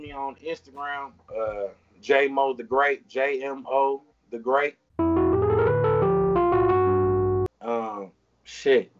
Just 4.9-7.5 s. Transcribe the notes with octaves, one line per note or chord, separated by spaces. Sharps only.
F2 E4
F2 F#4
A2 G4
G#4
A2 A4
A#4
D3 B4
D2 A4
F3 G4
A#1
B1 F4
A2 F#4
G2 F#4
G2
A1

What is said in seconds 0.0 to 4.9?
me on Instagram, uh J Mo the Great, J M O the Great.